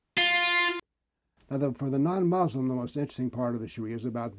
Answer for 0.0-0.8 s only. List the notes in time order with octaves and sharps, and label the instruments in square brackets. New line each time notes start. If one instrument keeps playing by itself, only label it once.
[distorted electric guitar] F4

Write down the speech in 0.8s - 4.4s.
Now, the, for the non Muslim, the most interesting part of the Sharia is about